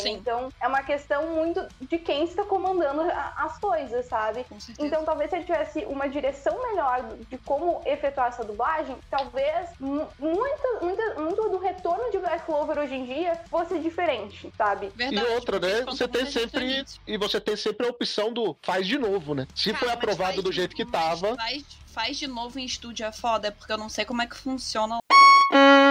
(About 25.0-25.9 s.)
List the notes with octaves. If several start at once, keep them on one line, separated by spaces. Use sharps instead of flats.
C#6
C#4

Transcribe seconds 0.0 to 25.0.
Sim. Então, é uma questão muito de quem está comandando a- as coisas, sabe? Então, talvez se ele tivesse uma direção melhor de como efetuar essa dublagem, talvez mu- muito, muito, muito do retorno de Black Clover hoje em dia fosse diferente, sabe? Verdade, e outra, porque né? Você tem sempre. E você tem sempre a opção do faz de novo, né? Se Cara, foi aprovado do de- jeito que tava. Faz, faz de novo em estúdio é foda, porque eu não sei como é que funciona